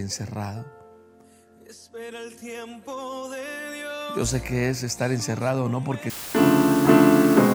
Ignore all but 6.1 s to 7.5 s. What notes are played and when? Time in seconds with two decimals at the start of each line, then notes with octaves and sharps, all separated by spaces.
6.35 D2 C#3 F3 A3 D4
6.85 D2 C#3 F3 A3 D4
7.37 B2 G#3 C4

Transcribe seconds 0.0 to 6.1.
encerrado. Yo sé que es estar encerrado no porque